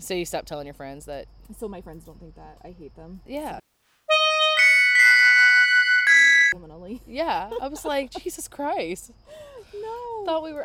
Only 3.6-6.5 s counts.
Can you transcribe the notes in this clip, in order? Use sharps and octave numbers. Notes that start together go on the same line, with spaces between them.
D#5
F#6 B6 C#7
B6 C7
G#6 B6